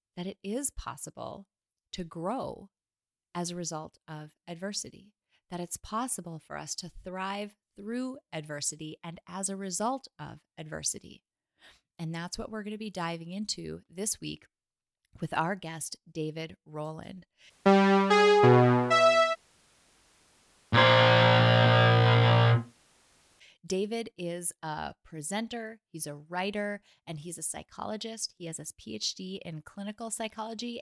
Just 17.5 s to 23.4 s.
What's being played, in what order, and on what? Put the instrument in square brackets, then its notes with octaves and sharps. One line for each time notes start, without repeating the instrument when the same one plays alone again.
[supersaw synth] G3
G#4
B2
E5
[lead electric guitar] A#2 C5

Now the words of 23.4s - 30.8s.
David is a presenter, he's a writer, and he's a psychologist. He has his PhD in clinical psychology.